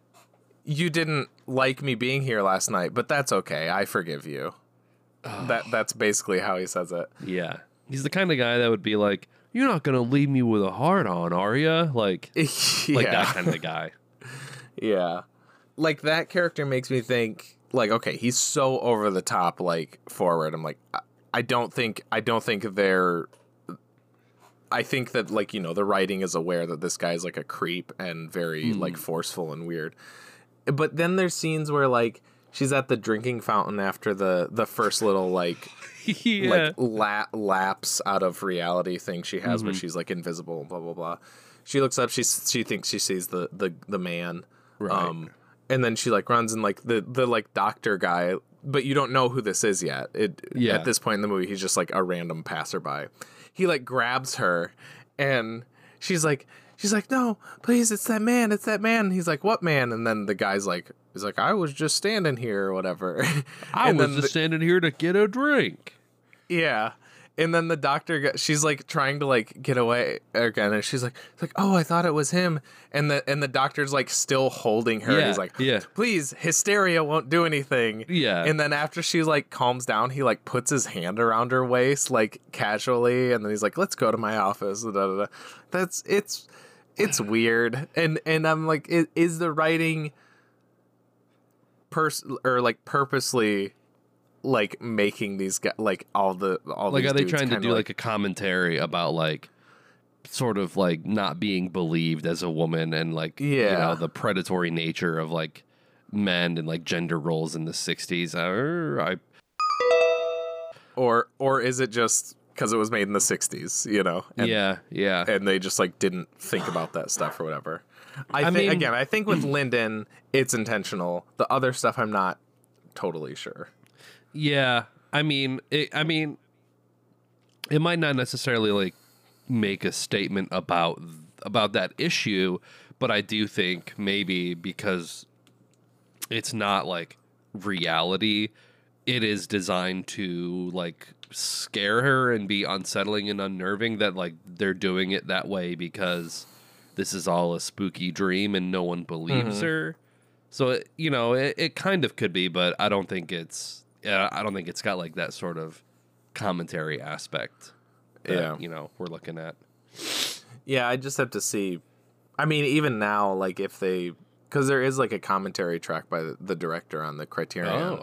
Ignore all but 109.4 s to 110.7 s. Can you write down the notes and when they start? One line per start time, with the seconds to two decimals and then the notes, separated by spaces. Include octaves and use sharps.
109.60 D#6
109.70 D6
109.80 B4
109.91 E5
110.01 E5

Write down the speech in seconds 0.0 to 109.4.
you didn't like me being here last night, but that's okay. I forgive you." That that's basically how he says it. Yeah. He's the kind of guy that would be like, "You're not gonna leave me with a heart on, are you?" Like, yeah. like that kind of guy. Yeah. Like that character makes me think like okay, he's so over the top like forward. I'm like I don't think I don't think they're I think that like, you know, the writing is aware that this guy's like a creep and very hmm. like forceful and weird. But then there's scenes where like she's at the drinking fountain after the the first little like yeah. like la- lapse out of reality thing she has where mm-hmm. she's like invisible and blah blah blah. She looks up. She she thinks she sees the the the man. Right. Um, and then she like runs and like the the like doctor guy, but you don't know who this is yet. It Yeah. at this point in the movie, he's just like a random passerby. He like grabs her, and she's like. She's like, no, please, it's that man, it's that man. He's like, what man? And then the guy's like, he's like, I was just standing here or whatever. I was just the- standing here to get a drink. yeah. And then the doctor, she's like trying to like get away again, and she's like, it's like, oh, I thought it was him. And the and the doctor's like still holding her. and Yeah, he's like, yeah. please, hysteria won't do anything. Yeah. And then after she like calms down, he like puts his hand around her waist like casually, and then he's like, let's go to my office. Da, da, da. That's it's it's weird, and and I'm like, is, is the writing pers or like purposely like making these guys like all the all Like, these are they trying to do like, a commentary about like sort of like not being believed as a woman and like yeah. you know the predatory nature of like men and like gender roles in the 60s or I